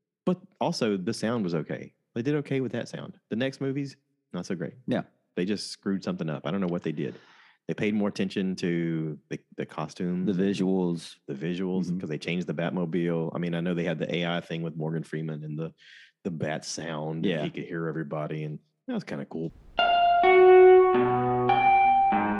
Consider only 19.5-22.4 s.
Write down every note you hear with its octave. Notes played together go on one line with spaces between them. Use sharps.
F5
F#4
B2
G5
G#2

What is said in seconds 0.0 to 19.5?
But also the sound was okay. They did okay with that sound. The next movies, not so great. Yeah. They just screwed something up. I don't know what they did. They paid more attention to the, the costumes, The visuals. the visuals, mm-hmm. because they changed the Batmobile. I mean, I know they had the AI thing with Morgan Freeman and the the bat sound. Yeah. He could hear everybody, and that was kind of cool.